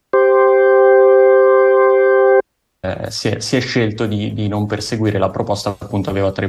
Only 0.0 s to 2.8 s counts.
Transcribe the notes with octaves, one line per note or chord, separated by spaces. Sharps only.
G4 C5